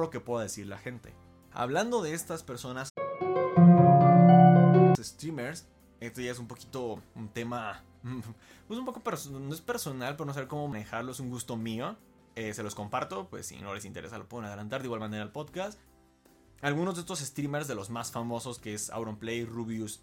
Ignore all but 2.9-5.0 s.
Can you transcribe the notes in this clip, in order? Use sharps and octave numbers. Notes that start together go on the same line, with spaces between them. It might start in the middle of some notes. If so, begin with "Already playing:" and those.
C#5
F#4
C5
F3
C#3
D4
F#5
C5
F#4